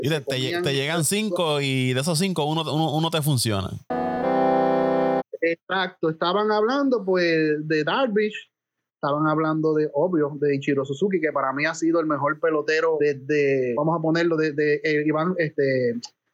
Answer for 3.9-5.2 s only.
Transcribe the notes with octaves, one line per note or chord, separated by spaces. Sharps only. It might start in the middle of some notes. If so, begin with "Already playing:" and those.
Already playing: F#2 E3 B3
E3 G3 C4